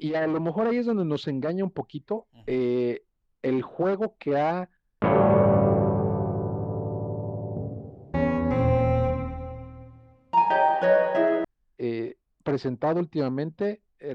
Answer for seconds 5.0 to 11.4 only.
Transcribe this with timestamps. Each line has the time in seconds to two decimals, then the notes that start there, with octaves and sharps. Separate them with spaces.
5.02 A1 D2 G2 G3 C#5
8.14 E2 C#4
8.50 D#1 C4
10.33 G#5 A#5
10.50 G4 C#5 D#5
10.82 B4 C#5 D#5
11.15 E4 G#4 E5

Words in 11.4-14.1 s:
eh, presentado últimamente eh,